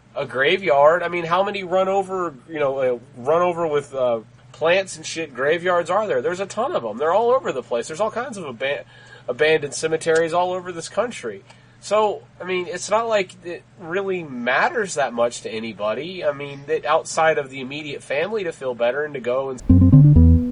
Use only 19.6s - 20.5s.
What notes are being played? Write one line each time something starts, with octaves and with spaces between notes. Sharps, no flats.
F#2 C4
C4
D3 C4
D4
E2 B3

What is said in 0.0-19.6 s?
a graveyard. I mean, how many run over, you know, uh, run over with uh, plants and shit graveyards are there? There's a ton of them. They're all over the place. There's all kinds of aban- abandoned cemeteries all over this country. So, I mean, it's not like it really matters that much to anybody. I mean, that outside of the immediate family to feel better and to go and